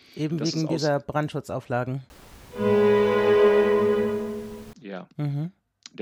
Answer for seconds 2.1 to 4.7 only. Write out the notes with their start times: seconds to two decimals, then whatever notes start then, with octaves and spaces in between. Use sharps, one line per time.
2.55 A2 G#3 B4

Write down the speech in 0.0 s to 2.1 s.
Eben das wegen dieser Brandschutzauflagen.